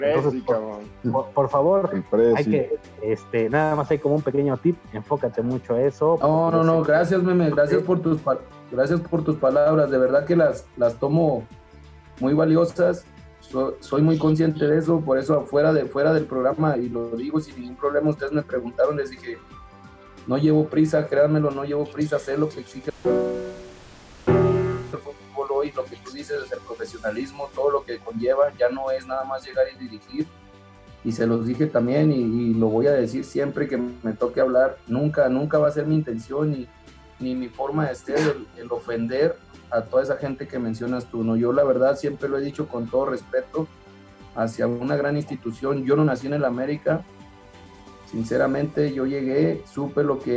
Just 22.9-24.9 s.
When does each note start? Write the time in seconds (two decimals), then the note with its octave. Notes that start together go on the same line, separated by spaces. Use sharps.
23.05 F#3 B3 D4
24.27 E2 B2 G3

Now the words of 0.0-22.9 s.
Entonces, por, cabrón. por- por favor, hay que, este, nada más hay como un pequeño tip, enfócate mucho a eso. No, no, no, gracias, meme, gracias por tus gracias por tus palabras, de verdad que las, las tomo muy valiosas. So- soy muy consciente de eso, por eso fuera de fuera del programa y lo digo sin ningún problema, ustedes me preguntaron, les dije, no llevo prisa, créanmelo, no llevo prisa, sé lo que exige